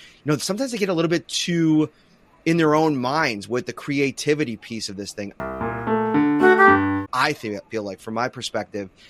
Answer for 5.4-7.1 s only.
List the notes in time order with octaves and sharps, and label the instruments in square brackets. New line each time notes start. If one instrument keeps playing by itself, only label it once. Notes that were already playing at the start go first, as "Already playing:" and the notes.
Already playing: [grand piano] C2
A#2
A3
D3
[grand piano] A3 [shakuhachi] F#4
[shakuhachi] G4
[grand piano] G2